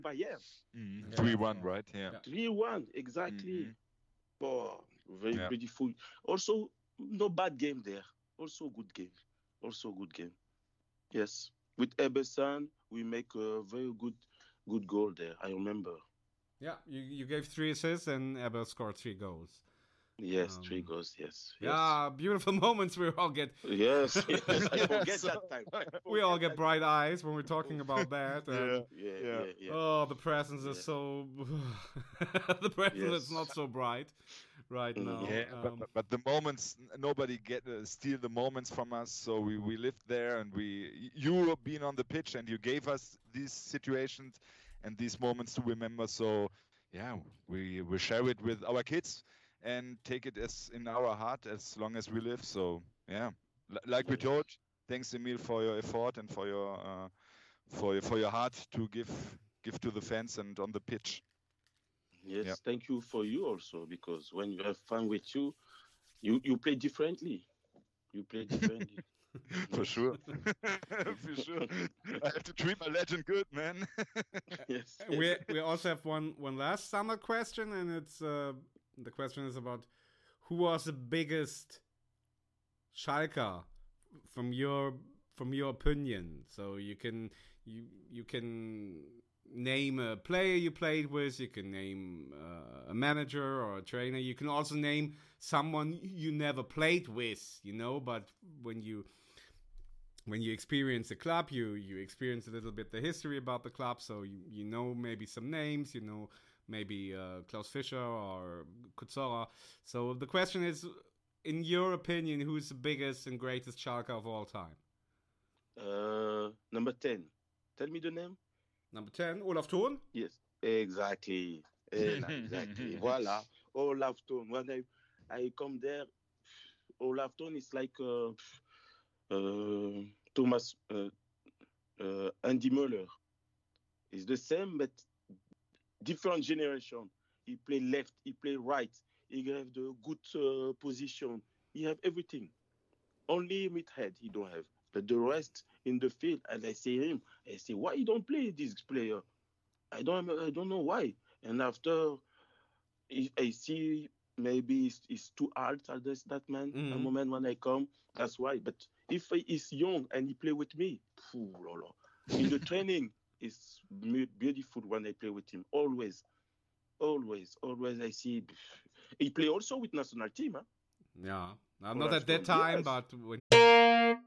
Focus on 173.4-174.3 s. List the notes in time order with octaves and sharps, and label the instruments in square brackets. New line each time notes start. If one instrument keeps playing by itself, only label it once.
[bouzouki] A#3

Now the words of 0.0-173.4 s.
Bayern. Mm-hmm. Three one, right? Yeah. Three one exactly. Oh, very Yeah. beautiful. Also, no bad game there. Also good game. Also good game. Yes, with Ebbe Sand, we make a very good good goal there. I remember. Yeah, you, you gave three assists and Ebbe scored three goals. Yes, Um, three goals. Yes. yes. Yeah, beautiful moments. We all get Yes, yes, I forget that time. I we all get bright eyes when we're talking about that. and- Yeah, yeah, yeah. Oh, the presence is so. the presence Yes. is not so bright right now. Yeah, but, Um, but, but the moments nobody get uh, steal the moments from us. So we we lived there, and we you being on the pitch, and you gave us these situations and these moments to remember. So yeah, we we share it with our kids and take it as in our heart as long as we live. So yeah, L- like we told, thanks Emil for your effort and for your uh, for your for your heart to give give to the fans and on the pitch. Yes, Yeah. thank you for you also because when you have fun with you, you you play differently. You play differently. For sure. For sure. I have to treat my legend good, man. yes. we we also have one one last summer question, and it's uh, the question is about who was the biggest Schalker from your from your opinion. So you can you you can name a player you played with. You can name uh, a manager or a trainer. You can also name someone you never played with. You know, but when you when you experience the club, you you experience a little bit the history about the club, so you you know maybe some names, you know maybe uh, Klaus Fischer or Kuzorra. So the question is, in your opinion, who's the biggest and greatest Schalke of all time? Uh, number ten. Tell me the name. Number ten, Olaf Thon. Yes, exactly. Eh, exactly. Voila. Olaf Thon. When I, I come there, Olaf Thon is like uh, uh, Thomas uh, uh, Andy Möller. It's the same, but different generation. He play left, he play right. He have the good uh, position. He have everything. Only mid head he don't have. But the rest in the field, and I see him, I say, why you don't play this player? I don't, I don't know why. And after I see maybe it's, it's too hard at this, that man. A Mhm. moment when I come, that's why. But if he's young and he play with me, phew, lolo. in the training, it's beautiful when I play with him. Always, always, always. I see he play also with national team. Huh? Yeah, not Olaf at that time, yes. but when